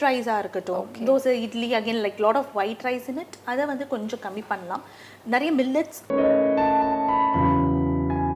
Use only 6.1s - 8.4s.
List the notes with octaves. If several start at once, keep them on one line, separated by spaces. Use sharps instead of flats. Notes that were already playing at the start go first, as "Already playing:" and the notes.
Already playing: D#3 A3 C#4 E4 B4 C#5
D#5
A5
A5
B5
E2 C#3 F#3 B5
G#5